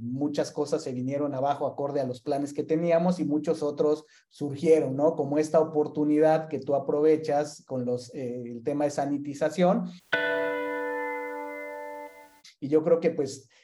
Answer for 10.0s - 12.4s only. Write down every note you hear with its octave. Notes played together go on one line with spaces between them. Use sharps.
D4 B4 E5 F#6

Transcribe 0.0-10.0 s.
muchas cosas se vinieron abajo acorde a los planes que teníamos y muchos otros surgieron, ¿no? Como esta oportunidad que tú aprovechas con los, eh, el tema de sanitización